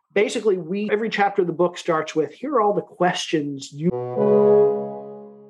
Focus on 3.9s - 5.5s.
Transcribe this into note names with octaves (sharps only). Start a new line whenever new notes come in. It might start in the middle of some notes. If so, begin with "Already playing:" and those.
Already playing: B2
C#3 G#3 B4
G#4